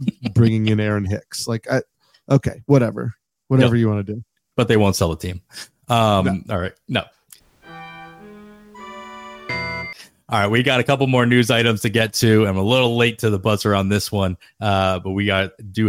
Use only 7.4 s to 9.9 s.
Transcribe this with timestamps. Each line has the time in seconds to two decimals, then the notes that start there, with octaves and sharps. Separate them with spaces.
7.64 E3 G5
8.18 G#3
8.75 A3 F#4 D5 B5
9.49 F2 B2 B4 E5 C7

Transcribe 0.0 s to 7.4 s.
bringing in Aaron Hicks. Like, I, okay, whatever, whatever you want to do. But they won't sell the team. Um, no. All right, no.